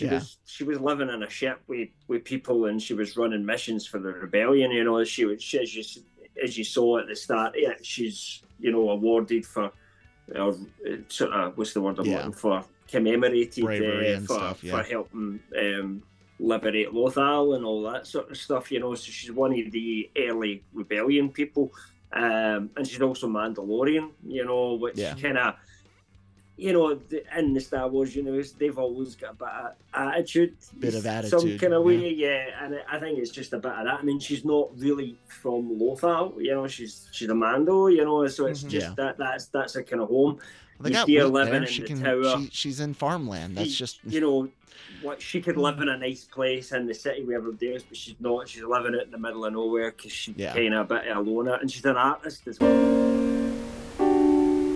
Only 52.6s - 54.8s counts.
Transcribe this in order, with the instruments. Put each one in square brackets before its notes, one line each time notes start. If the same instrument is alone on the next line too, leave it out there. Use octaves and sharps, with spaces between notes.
[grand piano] A#3 C#4 C5 D5
D4 F#4 G4